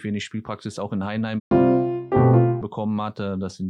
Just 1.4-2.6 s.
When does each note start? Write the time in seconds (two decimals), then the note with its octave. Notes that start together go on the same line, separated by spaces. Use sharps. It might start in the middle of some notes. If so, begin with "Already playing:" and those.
1.51 C3 G3 C4 F4
2.12 B2 A3 C4 G4
2.33 F4